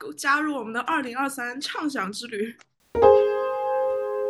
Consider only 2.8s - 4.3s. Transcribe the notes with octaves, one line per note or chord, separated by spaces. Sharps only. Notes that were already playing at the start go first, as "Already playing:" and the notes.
A#4
G#4 C5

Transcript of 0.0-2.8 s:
加入我们的二零二三畅想之旅。